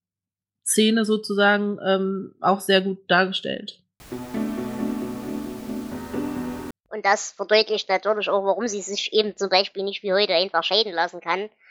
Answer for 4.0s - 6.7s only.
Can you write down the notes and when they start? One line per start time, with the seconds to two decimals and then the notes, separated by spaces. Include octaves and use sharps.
4.12 B2
4.34 A3 D4
4.57 B2
4.79 A3 D4
5.02 B2
5.23 A3 D4
5.46 B2
5.68 A3 D4
5.91 E2
6.13 B2 G3 B3 D4
6.36 E2